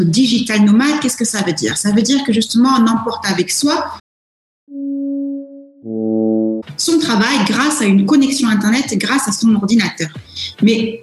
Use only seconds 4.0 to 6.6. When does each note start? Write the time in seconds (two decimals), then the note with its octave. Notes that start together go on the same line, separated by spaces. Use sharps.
4.71 C#4
5.85 A2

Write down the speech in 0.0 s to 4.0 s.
digital nomade, qu'est-ce que ça veut dire? Ça veut dire que justement, on emporte avec soi